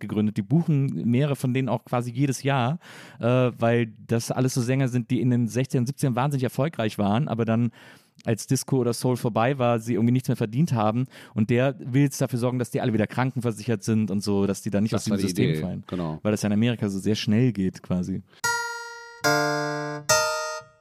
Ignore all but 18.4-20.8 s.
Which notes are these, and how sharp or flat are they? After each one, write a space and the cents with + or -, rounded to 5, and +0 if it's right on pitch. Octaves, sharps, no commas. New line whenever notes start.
A#4 +5 A#5 +40
D3 +20 F5 +15
A#4 +0 D#5 +0 A5 +20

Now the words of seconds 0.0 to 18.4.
gegründet. Die buchen mehrere von denen auch quasi jedes Jahr, äh, weil das alles so Sänger sind, die in den 16 und 17 wahnsinnig erfolgreich waren, aber dann als Disco oder Soul vorbei war, sie irgendwie nichts mehr verdient haben. Und der will jetzt dafür sorgen, dass die alle wieder krankenversichert sind und so, dass die da nicht Das aus dem System Idee, fallen. genau. Weil das ja in Amerika so sehr schnell geht, quasi.